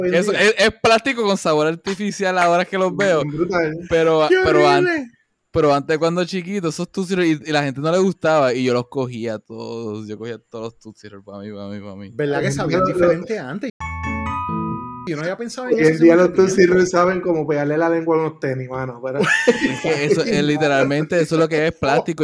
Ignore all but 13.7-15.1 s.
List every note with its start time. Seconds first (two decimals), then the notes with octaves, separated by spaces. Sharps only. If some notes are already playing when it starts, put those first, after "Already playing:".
13.80 E2 A5 C#6
14.03 B2 A3 C#4 A5 C#6
14.26 F#2 B5 D#6
14.49 E3 A3
14.71 B2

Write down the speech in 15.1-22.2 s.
Yo no había pensado en Hoy eso. en hace día los Tootsie. Rolls saben como pegarle la lengua a unos tenis, mano. Pero... Es que eso es literalmente eso es lo que es plástico.